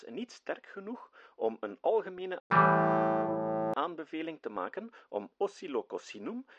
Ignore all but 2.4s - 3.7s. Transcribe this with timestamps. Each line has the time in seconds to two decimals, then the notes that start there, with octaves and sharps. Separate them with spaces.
2.51 A2 E3 G3
3.25 A2